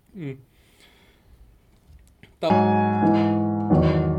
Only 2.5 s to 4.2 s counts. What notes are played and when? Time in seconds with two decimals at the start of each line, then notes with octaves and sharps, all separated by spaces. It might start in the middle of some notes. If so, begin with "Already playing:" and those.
Already playing: G#2 F#3 G#5
3.02 G#2 E3
3.70 E2 D#3 F#3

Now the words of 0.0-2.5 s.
mm. Tämä